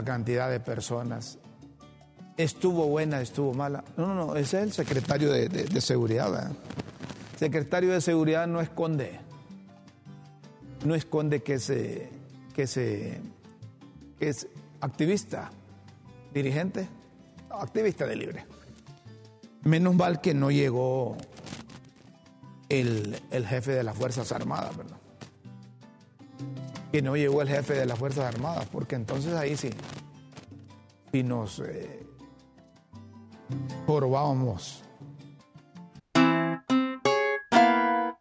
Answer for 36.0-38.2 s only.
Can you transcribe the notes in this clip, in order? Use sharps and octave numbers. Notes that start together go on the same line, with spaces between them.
E3 C4 E4
C4
G#4 C#5
A#3 B3 C#4 E4 F5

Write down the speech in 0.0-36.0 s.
cantidad de personas. Estuvo buena, estuvo mala. No, no, no, ese es el secretario de, seguridad. Secretario de seguridad no esconde, no esconde que, se, que, se, que es activista, dirigente, activista de libre. Menos mal que no llegó el, jefe de las Fuerzas Armadas, ¿verdad? que no llegó el jefe de las Fuerzas Armadas, porque entonces ahí sí, si nos eh, probábamos